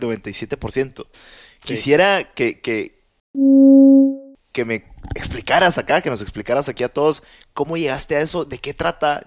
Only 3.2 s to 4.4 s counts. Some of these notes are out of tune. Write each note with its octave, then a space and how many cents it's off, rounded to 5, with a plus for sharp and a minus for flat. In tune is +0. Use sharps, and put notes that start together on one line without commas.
C#4 -35